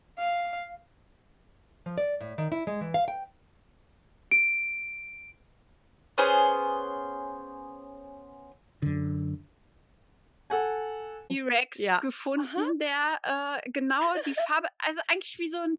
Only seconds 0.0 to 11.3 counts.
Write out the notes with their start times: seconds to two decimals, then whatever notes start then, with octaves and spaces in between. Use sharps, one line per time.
0.18 F5
1.86 F3
1.98 D5
2.21 A2
2.38 D#3
2.52 E4
2.67 G#3
2.81 E3
2.94 F5
3.08 G5
4.31 D7
6.18 B3 C#4 G#4 C5
8.82 F#2 D3
10.50 A4 F#5 G#5